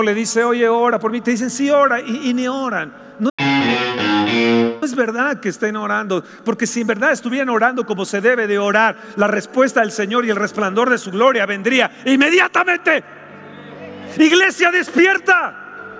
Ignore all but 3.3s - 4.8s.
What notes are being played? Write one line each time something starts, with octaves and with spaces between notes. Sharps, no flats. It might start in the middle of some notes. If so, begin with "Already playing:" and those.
C#3
A#2
B2
G#2
A#2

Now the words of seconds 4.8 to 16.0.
es verdad que estén orando. Porque si en verdad estuvieran orando como se debe de orar, la respuesta del Señor y el resplandor de su gloria vendría inmediatamente. Iglesia, despierta.